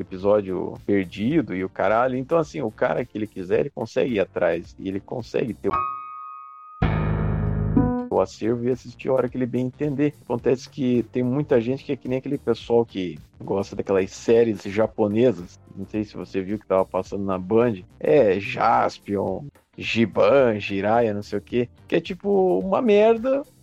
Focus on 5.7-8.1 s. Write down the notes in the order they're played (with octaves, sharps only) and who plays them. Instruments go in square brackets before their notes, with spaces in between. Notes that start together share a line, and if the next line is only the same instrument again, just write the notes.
[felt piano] C#6 D#6
[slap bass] G#1 E2 A2
[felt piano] B3